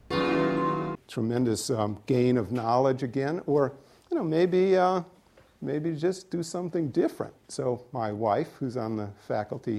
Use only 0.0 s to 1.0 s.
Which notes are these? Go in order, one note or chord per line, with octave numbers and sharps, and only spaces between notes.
D#2 A#2 F#3 C#4 D#4 F4 G#4 B4
E4 F#4
C6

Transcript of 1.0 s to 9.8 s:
tremendous um, gain of knowledge again, or you know maybe uh, maybe just do something different. So my wife, who's on the faculty